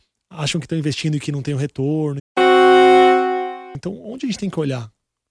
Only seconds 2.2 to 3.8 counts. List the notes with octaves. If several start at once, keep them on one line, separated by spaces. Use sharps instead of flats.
C4 F#4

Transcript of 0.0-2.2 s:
acham que estão investindo e que não tem o retorno.